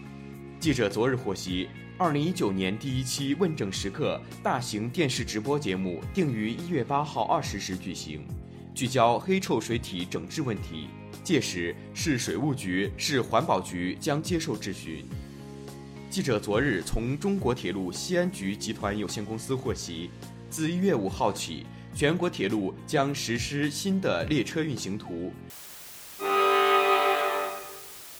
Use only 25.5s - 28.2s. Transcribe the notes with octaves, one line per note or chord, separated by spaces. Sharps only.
G2 D3 G4 D#6